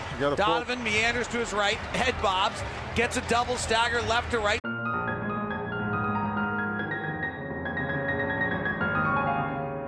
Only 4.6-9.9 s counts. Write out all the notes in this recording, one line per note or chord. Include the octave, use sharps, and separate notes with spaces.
A#2 F6
A#2
D#6
A#1
G#1 G#6
G#3
D#6
G#3
A#1 G#6
A#1
F6
G#2
C#2 D#6
D#6
G#3
A#5
C#2 D#6
G#2 F6
A#3
G#6
F3
D#3 G#6
D#3 A#6
G#6
F1
F2 A#6
C#3
F1
D#2 G#6
C#3 A#6
G#6
C#3
A#1 A#6
A#6
A#1
G#6
A#1 A#6
G#1 G#6
G#1 G#6
G#1 F6
D#2 D#6
C#6
C#3
G#5
D#2 F5
C#3
C#3